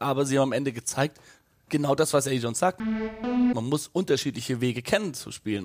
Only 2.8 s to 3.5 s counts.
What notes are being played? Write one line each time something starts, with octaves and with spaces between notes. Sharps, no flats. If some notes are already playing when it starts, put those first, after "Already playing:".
Already playing: A3
B3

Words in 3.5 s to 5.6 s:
Man muss unterschiedliche Wege kennen zu spielen.